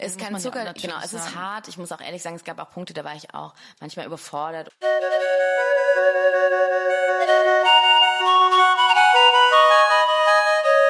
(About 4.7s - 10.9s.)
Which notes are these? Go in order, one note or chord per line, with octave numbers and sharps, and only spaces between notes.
F#4 D#5
F#4 C#5
D#5
C#5 F#5
F#5
B4
B4
F#4
F#4
F#4
F#4
F#4
F#5
F#4
F5
F#4 D#5
F#4
F#5 A#5
F#5
F#5
F#4
C#6
F#4
C#6
F#5
F#5 B5
A#5
F#5 G#5
B4 A#5
B4 B5
D#5 C#6
G#5
D#5 B5
D#5
G#5
D#5
C#5 D#5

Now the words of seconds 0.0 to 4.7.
Es ist kein Zucker, genau. Es ist hart. Ich muss auch ehrlich sagen, es gab auch Punkte, da war ich auch manchmal überfordert